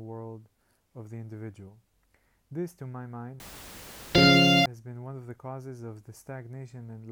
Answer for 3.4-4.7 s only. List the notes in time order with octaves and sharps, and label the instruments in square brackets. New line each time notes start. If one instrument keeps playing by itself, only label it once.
[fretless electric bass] C#3 F3 [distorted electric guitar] F5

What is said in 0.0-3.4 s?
world of the individual. This, to my mind,